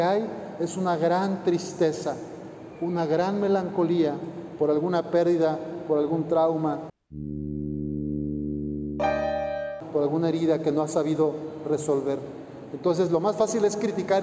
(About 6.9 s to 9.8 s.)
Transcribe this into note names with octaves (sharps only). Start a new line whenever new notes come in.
D2
D5 D#5 G5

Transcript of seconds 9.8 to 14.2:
por alguna herida que no ha sabido resolver. Entonces lo más fácil es criticar